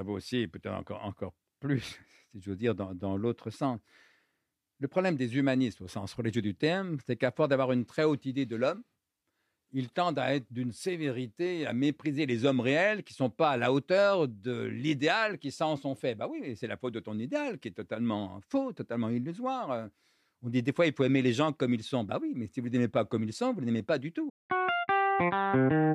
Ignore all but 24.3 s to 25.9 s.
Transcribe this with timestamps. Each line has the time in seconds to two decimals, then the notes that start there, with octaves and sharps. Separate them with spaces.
24.51 F#4
24.68 F5
24.89 G4
25.20 F3
25.32 G3
25.54 C3
25.71 D#3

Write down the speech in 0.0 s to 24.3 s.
vaut aussi peut-être encore, encore plus, si je veux dire, dans, l'autre sens. Le problème des humanistes, au sens religieux du terme, c'est qu'à force d'avoir une très haute idée de l'homme, ils tendent à être d'une sévérité, à mépriser les hommes réels qui ne sont pas à la hauteur de l'idéal qui s'en sont faits. Bah oui, c'est la faute de ton idéal qui est totalement faux, totalement illusoire. On dit des fois, il faut aimer les gens comme ils sont. Bah oui, mais si vous ne les aimez pas comme ils sont, vous ne les aimez pas du tout.